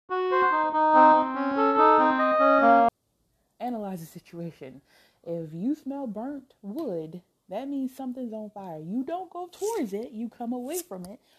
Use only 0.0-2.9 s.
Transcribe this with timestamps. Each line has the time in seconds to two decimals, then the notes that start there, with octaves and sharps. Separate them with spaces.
0.10 F#4
0.31 C5
0.52 D#4
0.73 D#4
0.94 C4
1.15 C4
1.35 C#4
1.57 A4
1.78 D#4
1.99 C4
2.19 D#5
2.40 C#4
2.62 A#3